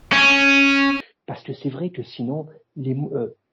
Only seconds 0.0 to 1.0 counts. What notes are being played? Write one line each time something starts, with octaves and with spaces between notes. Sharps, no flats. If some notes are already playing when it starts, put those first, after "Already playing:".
C#4